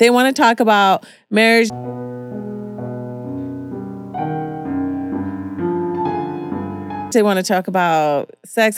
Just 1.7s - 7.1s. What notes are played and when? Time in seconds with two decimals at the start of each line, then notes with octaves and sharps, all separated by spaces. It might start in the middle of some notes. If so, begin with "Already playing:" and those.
Already playing: B2 F#5
1.84 B3
2.31 G#3
2.78 B2
3.24 F#2
3.71 G3
4.14 F#5
4.18 D#3 G5
4.65 F#2
5.12 G2
5.58 F3
5.95 A5
6.05 D3 G#5
6.52 G2
6.90 G#5